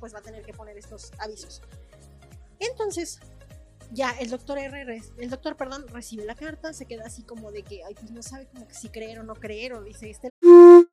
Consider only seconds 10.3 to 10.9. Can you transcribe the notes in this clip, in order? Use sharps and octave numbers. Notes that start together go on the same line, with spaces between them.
F4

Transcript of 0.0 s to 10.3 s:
pues va a tener que poner estos avisos. Entonces, ya el doctor R, el doctor, perdón, recibe la carta, se queda así como de que, ay, pues no sabe como que si creer o no creer, o dice, este